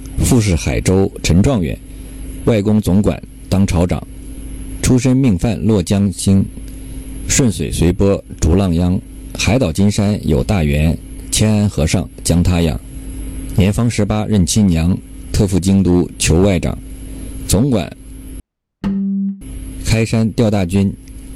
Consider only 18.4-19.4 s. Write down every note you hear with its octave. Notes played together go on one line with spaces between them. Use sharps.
G3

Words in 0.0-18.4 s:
父是海州陈状元，外公总管当朝长。出身命犯落江星，顺水随波逐浪央。海岛金山有大缘，千安和尚将他养。年方十八认亲娘，特赴京都求外长。”总管